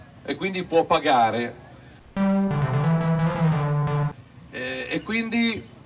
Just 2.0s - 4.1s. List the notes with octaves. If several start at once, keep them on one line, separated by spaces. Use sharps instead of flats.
G3
D3
C3
D3
E3
E3
E3
F3
E3
D#3
D3
D3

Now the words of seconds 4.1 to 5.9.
eh, e quindi